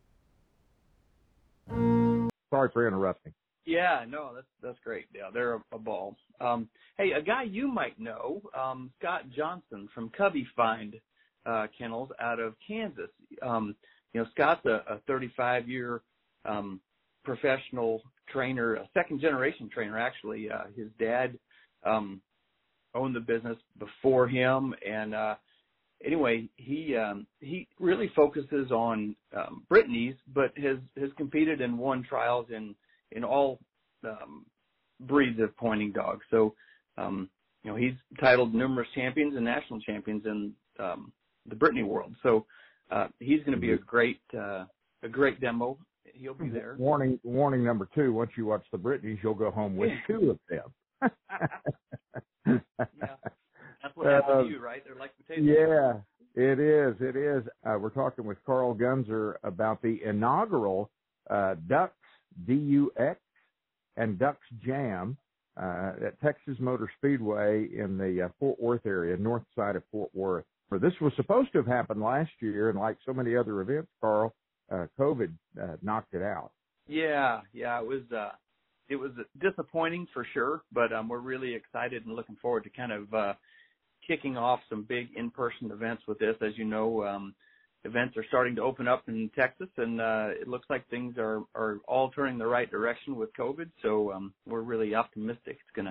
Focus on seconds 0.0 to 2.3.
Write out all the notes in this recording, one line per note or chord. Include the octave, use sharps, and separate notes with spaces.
A#1 A#3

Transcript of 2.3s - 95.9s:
Sorry for interrupting. Yeah, no, that's that's great. Yeah, they're a, a ball. Um, hey, a guy you might know, um, Scott Johnson from Cubby Find uh, Kennels out of Kansas. Um, you know, Scott's a, a 35 year um, professional trainer, a second generation trainer actually. Uh, his dad um, owned the business before him, and uh, anyway, he um, he really focuses on um, Brittany's, but has has competed and won trials in in all um, breeds of pointing dogs. So um, you know he's titled numerous champions and national champions in um, the Brittany world. So uh, he's going to be a great uh, a great demo. He'll be there. Warning, warning number two. Once you watch the Brittanys, you'll go home with two of them. yeah, that's what happened Uh, to you, right? They're like potatoes. Yeah, it is. It is. Uh, we're talking with Carl Gunzer about the inaugural uh, Ducks DUX and Ducks Jam uh, at Texas Motor Speedway in the uh, Fort Worth area, north side of Fort Worth. This was supposed to have happened last year, and like so many other events, Carl, uh, COVID uh, knocked it out. Yeah, yeah, it was uh it was disappointing for sure, but um we're really excited and looking forward to kind of uh kicking off some big in-person events with this. As you know, um events are starting to open up in Texas and uh it looks like things are are all turning the right direction with COVID, so um we're really optimistic it's to